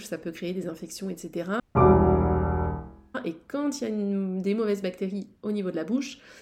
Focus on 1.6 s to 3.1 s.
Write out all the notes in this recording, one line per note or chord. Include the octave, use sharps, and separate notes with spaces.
E1 C2 G3 D6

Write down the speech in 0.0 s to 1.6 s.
ça peut créer des infections, etc.